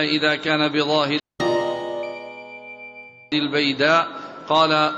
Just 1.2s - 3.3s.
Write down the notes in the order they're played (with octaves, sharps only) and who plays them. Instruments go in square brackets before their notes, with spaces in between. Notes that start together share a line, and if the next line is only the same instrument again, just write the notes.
[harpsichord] B2 G#3 [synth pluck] F4 G5 D#6 [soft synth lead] D5 [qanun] A#5
[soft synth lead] D7